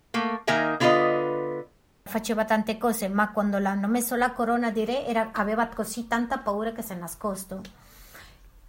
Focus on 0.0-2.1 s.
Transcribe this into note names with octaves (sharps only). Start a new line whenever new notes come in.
A3 A#3
D#3 A#3 D#4 A#4 E5 G#5
D3 B3 F4 A#4 B4 D#5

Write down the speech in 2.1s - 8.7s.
faceva tante cose, ma quando l'hanno messo la corona di re era, aveva così tanta paura che si è nascosto.